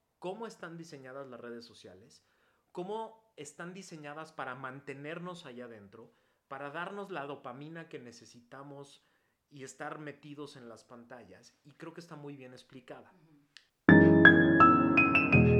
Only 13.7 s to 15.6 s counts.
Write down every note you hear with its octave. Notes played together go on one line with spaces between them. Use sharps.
F#2 E3 G#3 D#4 A6
G#6
E6
D#7
E7
E2 B2 G#3 D#7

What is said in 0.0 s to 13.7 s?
cómo están diseñadas las redes sociales, cómo están diseñadas para mantenernos allá adentro, para darnos la dopamina que necesitamos y estar metidos en las pantallas. Y creo que está muy bien explicada.